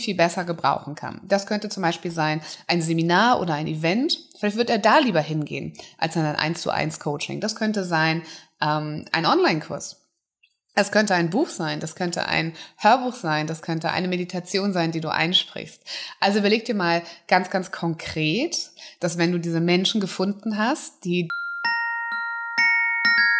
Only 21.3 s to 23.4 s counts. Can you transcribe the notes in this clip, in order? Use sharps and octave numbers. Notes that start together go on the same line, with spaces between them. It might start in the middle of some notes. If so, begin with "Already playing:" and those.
Already playing: F6
A#5 A#6
F6
A#5 A#6 C#7
F6 A#6
G#6